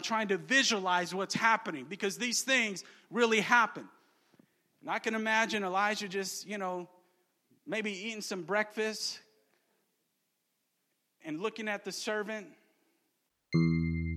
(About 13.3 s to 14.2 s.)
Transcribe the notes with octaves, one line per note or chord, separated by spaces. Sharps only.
E2 C7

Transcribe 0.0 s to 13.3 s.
trying to visualize what's happening because these things really happen. And I can imagine Elijah just, you know, maybe eating some breakfast, and looking at the servant,